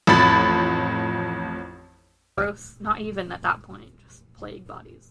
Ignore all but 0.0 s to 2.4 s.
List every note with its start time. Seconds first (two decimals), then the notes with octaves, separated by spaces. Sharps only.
0.07 A1 F2 B5 A6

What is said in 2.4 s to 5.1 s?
Gross. Not even at that point, just plague bodies.